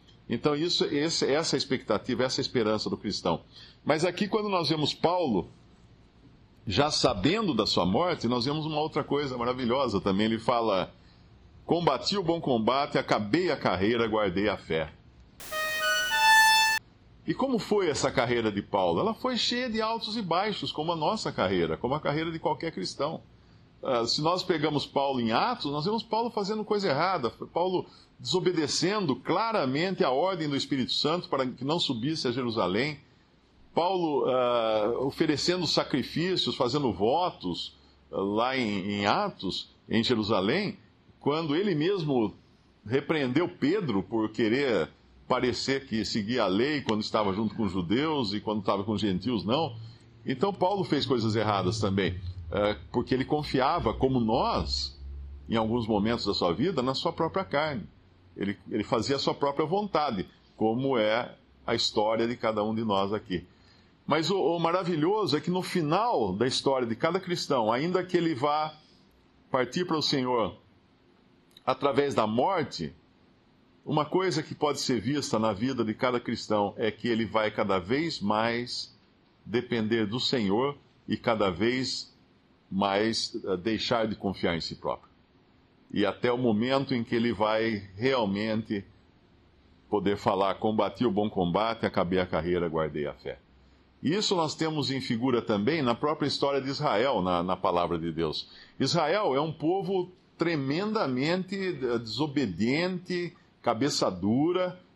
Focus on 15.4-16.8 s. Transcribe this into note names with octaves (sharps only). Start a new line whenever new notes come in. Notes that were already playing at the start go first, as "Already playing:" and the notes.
D#5
F#6
A5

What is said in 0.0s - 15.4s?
Então, isso, esse, essa é expectativa, essa é esperança do cristão. Mas aqui, quando nós vemos Paulo, já sabendo da sua morte, nós vemos uma outra coisa maravilhosa também. Ele fala: Combati o bom combate, acabei a carreira, guardei a fé.